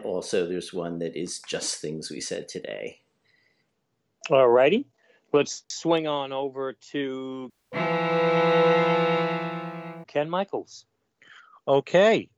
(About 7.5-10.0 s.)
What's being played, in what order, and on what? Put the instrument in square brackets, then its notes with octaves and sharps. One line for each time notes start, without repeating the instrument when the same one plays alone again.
[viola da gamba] E3 F3 [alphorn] B4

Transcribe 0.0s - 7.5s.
also, there's one that is just things we said today. All righty. Let's swing on over to